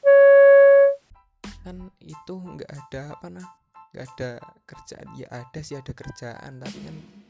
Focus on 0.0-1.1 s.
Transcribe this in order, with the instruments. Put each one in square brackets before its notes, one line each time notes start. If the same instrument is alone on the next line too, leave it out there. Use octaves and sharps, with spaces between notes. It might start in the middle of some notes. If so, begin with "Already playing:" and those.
[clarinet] C#5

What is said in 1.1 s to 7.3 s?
kan itu nggak ada apa nah nggak ada kerjaan. Ya ada sih ada kerjaan tapi kan